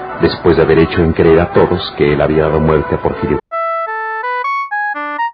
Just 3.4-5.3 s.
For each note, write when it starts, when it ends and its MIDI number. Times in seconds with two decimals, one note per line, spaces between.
3.53 3.85 76
3.87 4.23 69
4.23 4.41 71
4.44 4.64 85
4.72 4.95 80
4.95 5.18 62
5.19 5.27 82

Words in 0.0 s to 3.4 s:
después de haber hecho en creer a todos que él había dado muerte a Porfirio